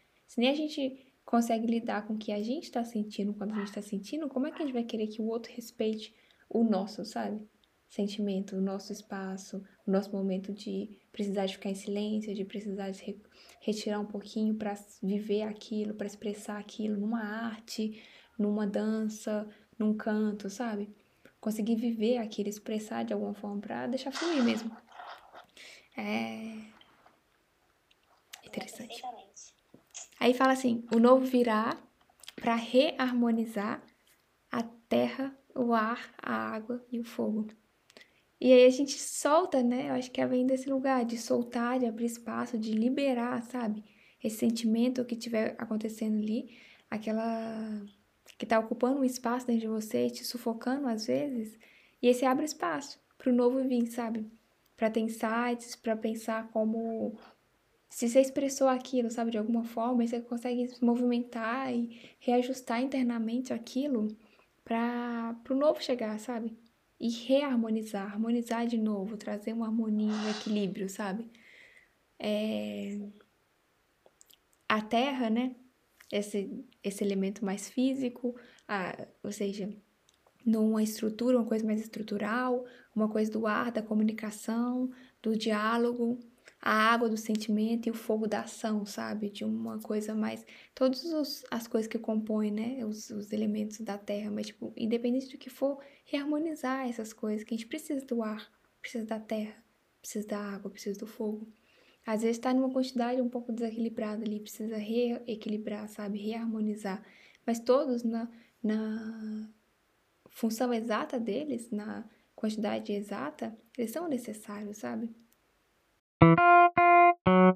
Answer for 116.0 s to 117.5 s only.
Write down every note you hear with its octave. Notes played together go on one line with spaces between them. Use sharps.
E3
F4
F4
F#3